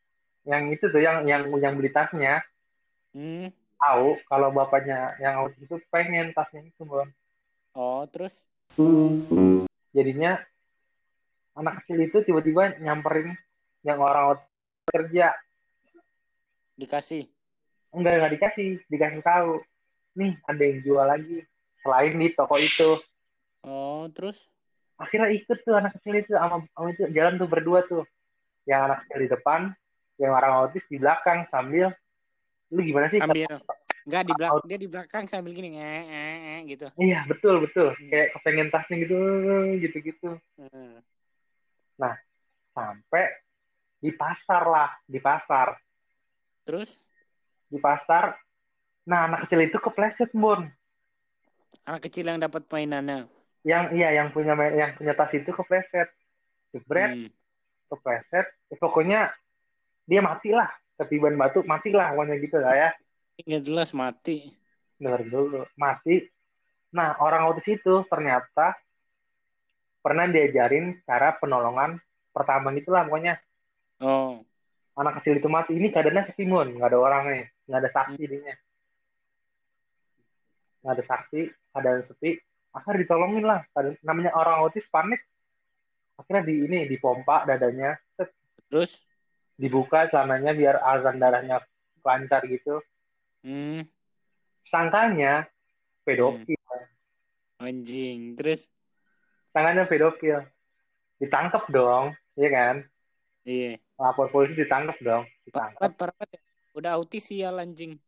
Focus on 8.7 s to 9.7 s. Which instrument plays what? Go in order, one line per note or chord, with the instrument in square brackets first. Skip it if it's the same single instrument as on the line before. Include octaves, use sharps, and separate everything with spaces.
[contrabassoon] D#3
E3
D#3
E2
F#2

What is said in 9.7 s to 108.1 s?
Jadinya anak kecil itu tiba-tiba nyamperin yang orang kerja. Dikasih. Enggak enggak dikasih, dikasih tahu. Nih, ada yang jual lagi selain di toko itu. Oh, terus? Akhirnya ikut tuh anak kecil itu sama, sama itu jalan tuh berdua tuh. Yang anak kecil di depan, yang orang autis di belakang sambil lu gimana sih Sambil enggak di belakang dia di belakang sambil gini eh, eh, eh, gitu. Iya betul betul Hmm. kayak kepengen tasnya gitu gitu gitu Hmm. sampai di pasar lah di pasar Terus di pasar nah anak kecil itu kepleset bun anak kecil yang dapat mainannya. yang iya yang punya ma- yang punya tas itu kepleset jebret Hmm. kepleset ya, pokoknya dia mati lah ketiban batu mati lah pokoknya gitu lah ya Nggak jelas mati. dengar dulu mati nah orang autis itu ternyata pernah diajarin cara penolongan pertama itulah pokoknya Oh. Anak kecil itu mati ini keadaannya sepi mon nggak ada orangnya nggak ada saksi dinya nggak ada saksi keadaan sepi. Akhirnya ditolongin lah. Namanya orang autis panik. Akhirnya di ini dipompa dadanya set. Terus? Dibuka celananya biar aliran darahnya lancar gitu. Hmm, sangkanya pedofil anjing. Terus? Sangkanya pedofil ditangkap dong iya kan iya. lapor polisi ditangkap dong ditangkap. Parapat ya. Udah autis sial anjing.